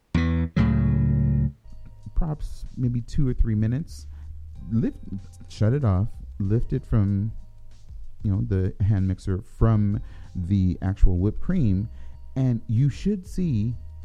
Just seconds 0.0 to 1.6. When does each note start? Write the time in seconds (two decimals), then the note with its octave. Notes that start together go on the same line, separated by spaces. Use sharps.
0.14 E2 E3
0.56 C#2 A2 C#3 F#3